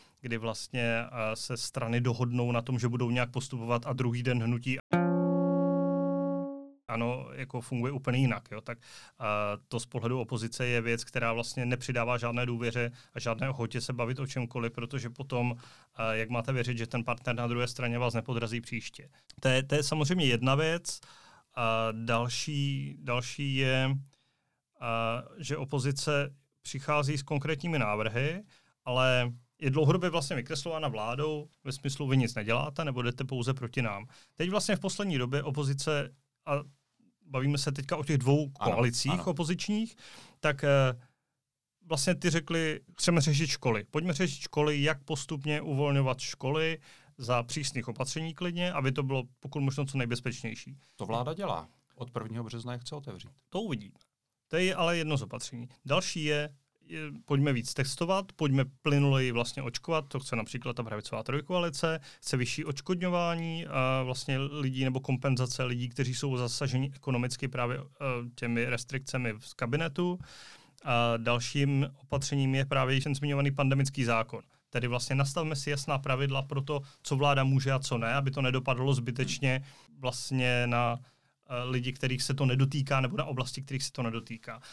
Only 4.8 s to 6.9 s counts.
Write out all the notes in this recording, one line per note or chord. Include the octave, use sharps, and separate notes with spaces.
F3 C#4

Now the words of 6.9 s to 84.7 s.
ano, jako funguje úplně jinak. Jo? Tak to z pohledu opozice je věc, která vlastně nepřidává žádné důvěře a žádné ochotě se bavit o čemkoliv, protože potom, jak máte věřit, že ten partner na druhé straně vás nepodrazí příště. To je, to je samozřejmě jedna věc. A další, další je, a, že opozice přichází s konkrétními návrhy, ale je dlouhodobě vlastně vykreslována vládou ve smyslu, vy nic neděláte nebo jdete pouze proti nám. Teď vlastně v poslední době opozice, a bavíme se teďka o těch dvou ano, koalicích ano. opozičních, tak eh, vlastně ty řekli, chceme řešit školy. Pojďme řešit školy, jak postupně uvolňovat školy za přísných opatření klidně, aby to bylo pokud možno co nejbezpečnější. To vláda dělá. Od 1. března je chce otevřít. To uvidíme. To je ale jedno z opatření. Další je, pojďme víc testovat, pojďme plynuleji vlastně očkovat, to chce například ta pravicová trojkoalice, chce vyšší očkodňování a vlastně lidí nebo kompenzace lidí, kteří jsou zasaženi ekonomicky právě uh, těmi restrikcemi z kabinetu. A dalším opatřením je právě ten zmiňovaný pandemický zákon. Tedy vlastně nastavme si jasná pravidla pro to, co vláda může a co ne, aby to nedopadlo zbytečně vlastně na eh, lidi, kterých se to nedotýká, nebo na oblasti, kterých se to nedotýká.